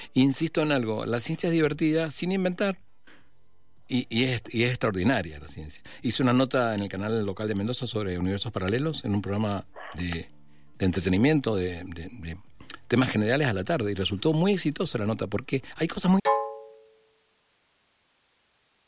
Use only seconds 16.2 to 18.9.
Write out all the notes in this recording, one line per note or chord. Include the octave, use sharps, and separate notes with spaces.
A4 C#5 G#5 B5 C6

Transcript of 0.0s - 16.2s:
Insisto en algo, la ciencia es divertida sin inventar. Y, es, y, es, extraordinaria la ciencia. Hice una nota en el canal local de Mendoza sobre universos paralelos en un programa de, de entretenimiento, de, de, temas generales a la tarde, y resultó muy exitosa la nota porque hay cosas muy